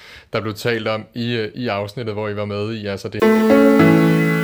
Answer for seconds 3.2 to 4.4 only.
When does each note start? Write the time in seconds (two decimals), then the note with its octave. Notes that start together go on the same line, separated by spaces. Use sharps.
3.22 A3
3.50 C#4
3.79 E3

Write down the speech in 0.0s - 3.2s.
der blev talt om i, uh, i afsnittet, hvor I var med i, altså det